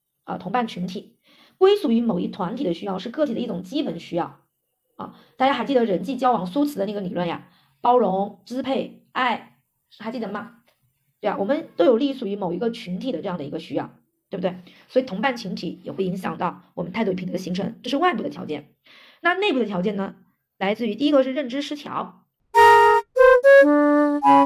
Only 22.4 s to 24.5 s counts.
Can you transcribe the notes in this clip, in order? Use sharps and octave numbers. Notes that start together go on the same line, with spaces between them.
G#4 A#4 A#5
B4 C5
C#5
D4
C#4 G#5 B5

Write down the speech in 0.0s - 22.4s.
啊，同伴群体归属于某一团体的需要是个体的一种基本需要啊。大家还记得人际交往苏词的那个理论呀？包容、支配、爱，还记得吗？对啊，我们都有隶属于某一个群体的这样的一个需要，对不对？所以同伴群体也会影响到我们态度与品德的形成，这是外部的条件。那内部的条件呢？来自于第一个是认知失调